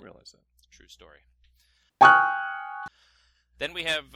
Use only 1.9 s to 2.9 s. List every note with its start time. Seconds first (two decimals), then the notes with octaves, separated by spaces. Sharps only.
2.01 G5 G#5 C#6 D#6 F6 F#6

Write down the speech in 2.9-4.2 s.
Then we have